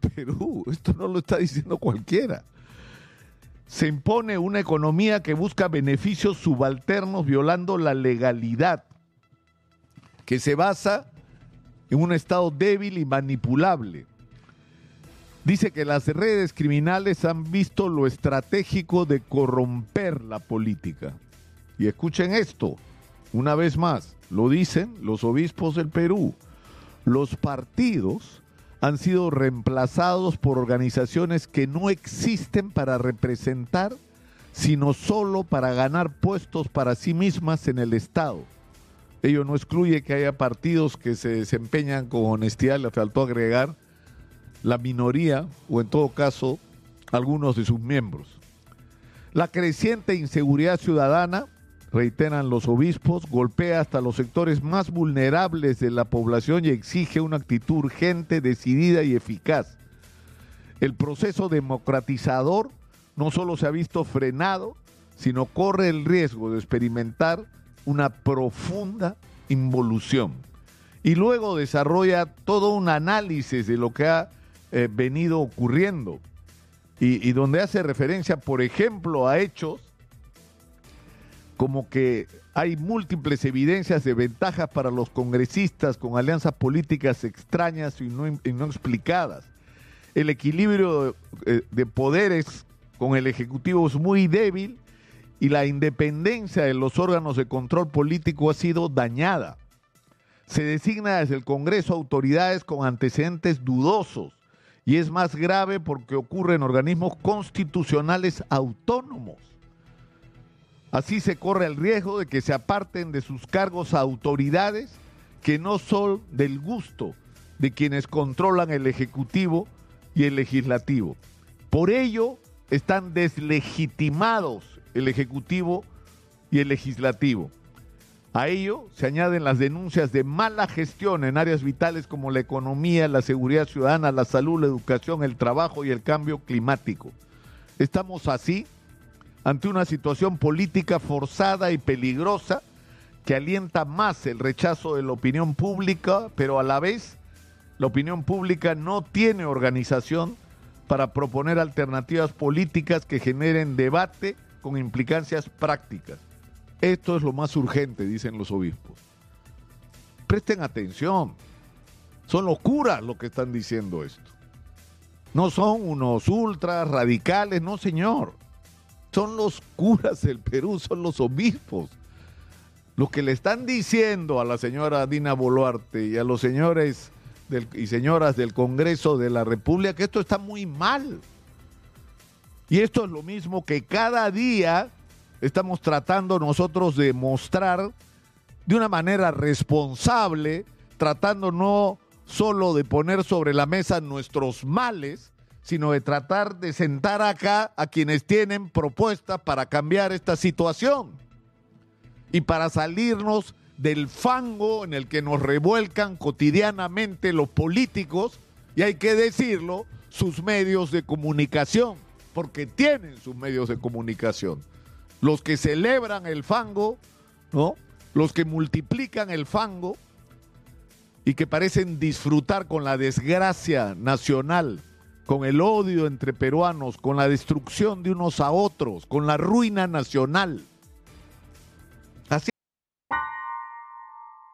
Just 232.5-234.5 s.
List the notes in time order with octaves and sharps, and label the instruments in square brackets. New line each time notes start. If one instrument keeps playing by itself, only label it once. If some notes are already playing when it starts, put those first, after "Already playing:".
[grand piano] A5 A#5 C6 D6 F#6 A#6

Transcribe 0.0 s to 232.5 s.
Perú, esto no lo está diciendo cualquiera. Se impone una economía que busca beneficios subalternos violando la legalidad, que se basa en un Estado débil y manipulable. Dice que las redes criminales han visto lo estratégico de corromper la política. Y escuchen esto, una vez más, lo dicen los obispos del Perú los partidos han sido reemplazados por organizaciones que no existen para representar, sino solo para ganar puestos para sí mismas en el Estado. Ello no excluye que haya partidos que se desempeñan con honestidad, le faltó agregar la minoría o en todo caso algunos de sus miembros. La creciente inseguridad ciudadana reiteran los obispos, golpea hasta los sectores más vulnerables de la población y exige una actitud urgente, decidida y eficaz. El proceso democratizador no solo se ha visto frenado, sino corre el riesgo de experimentar una profunda involución. Y luego desarrolla todo un análisis de lo que ha eh, venido ocurriendo y, y donde hace referencia, por ejemplo, a hechos como que hay múltiples evidencias de ventajas para los congresistas con alianzas políticas extrañas y no, explicadas. El equilibrio eh, de, poderes con el Ejecutivo es muy débil y la independencia de los órganos de control político ha sido dañada. Se designa desde el Congreso autoridades con antecedentes dudosos y es más grave porque ocurre en organismos constitucionales autónomos. Así se corre el riesgo de que se aparten de sus cargos autoridades que no son del gusto de quienes controlan el Ejecutivo y el Legislativo. Por ello están deslegitimados el Ejecutivo y el Legislativo. A ello se añaden las denuncias de mala gestión en áreas vitales como la economía, la seguridad ciudadana, la salud, la educación, el trabajo y el cambio climático. Estamos así ante una situación política forzada y peligrosa que alienta más el rechazo de la opinión pública, pero a la vez la opinión pública no tiene organización para proponer alternativas políticas que generen debate con implicancias prácticas. Esto es lo más urgente, dicen los obispos. Presten atención. Son los curas los que están diciendo esto. No son unos ultras radicales, no señor. Son los curas del Perú, son los obispos. Los que le están diciendo a la señora Dina Boluarte y a los señores y señoras del Congreso de la República que esto está muy mal. Y esto es lo mismo que cada día estamos tratando nosotros de mostrar de una manera responsable, tratando no solo de poner sobre la mesa nuestros males, sino de tratar de sentar acá a quienes tienen propuestas para cambiar esta situación y para salirnos del fango en el que nos revuelcan cotidianamente los políticos, y hay que decirlo, sus medios de comunicación, porque tienen sus medios de comunicación. Los que celebran el fango, ¿no? Los que multiplican el fango y que parecen disfrutar con la desgracia nacional, con el odio entre peruanos, con la destrucción de unos a otros, con la ruina nacional. Así